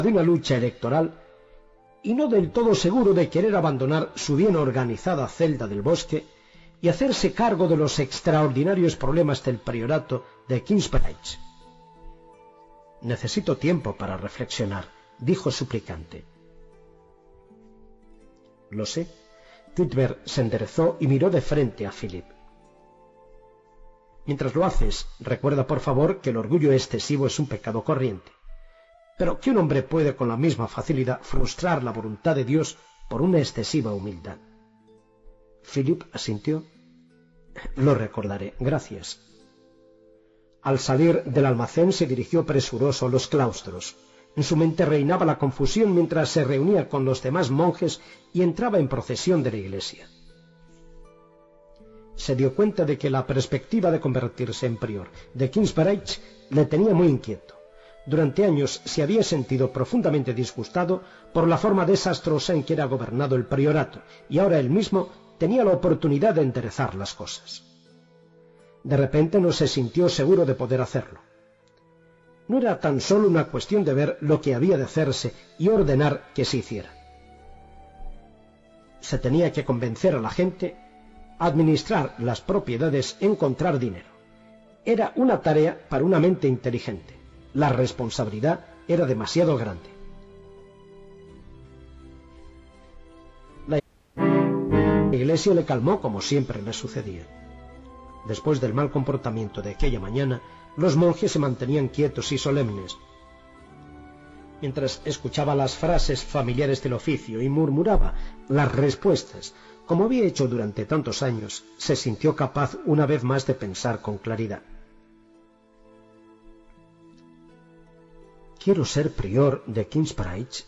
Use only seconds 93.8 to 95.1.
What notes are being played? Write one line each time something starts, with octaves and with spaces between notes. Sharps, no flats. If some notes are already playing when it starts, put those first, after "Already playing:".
C#3 E3 G3
G1 G2 D#3 G#3